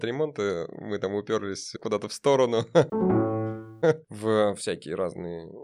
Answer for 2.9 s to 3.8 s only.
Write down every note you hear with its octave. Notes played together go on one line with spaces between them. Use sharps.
A3
F#3
A2